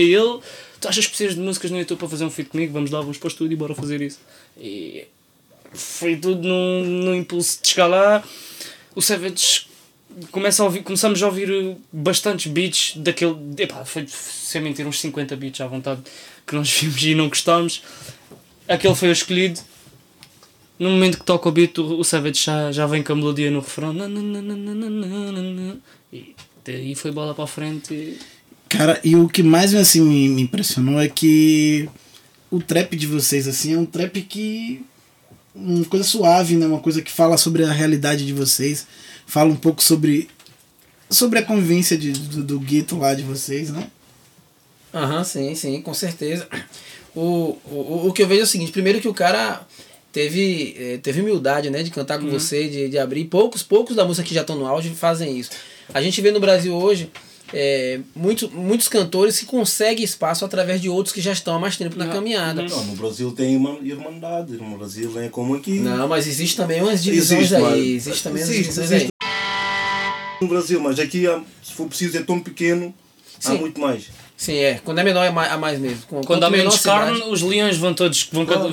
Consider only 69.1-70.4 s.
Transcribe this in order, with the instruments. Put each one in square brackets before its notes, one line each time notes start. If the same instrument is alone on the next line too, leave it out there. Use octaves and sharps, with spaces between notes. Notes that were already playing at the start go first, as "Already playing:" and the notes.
[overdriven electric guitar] G3 A4 [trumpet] B5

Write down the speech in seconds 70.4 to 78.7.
no Brasil, mas aqui, há- se for preciso, é tão pequeno, há Sim. muito mais. Sim, é. Quando é menor é mais, há mais mesmo. Quando Quanto há menor menos a cidade- carne, os leões vão todos vão, Claro.